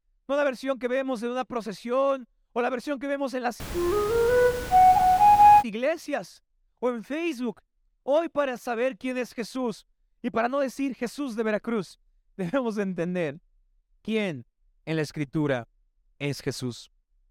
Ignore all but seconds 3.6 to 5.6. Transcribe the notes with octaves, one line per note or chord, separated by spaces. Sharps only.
F4
G#4
A#4
B4
F#5
G#5
F#5
G#5
G#5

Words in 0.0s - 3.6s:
no la versión que vemos en una procesión o la versión que vemos en las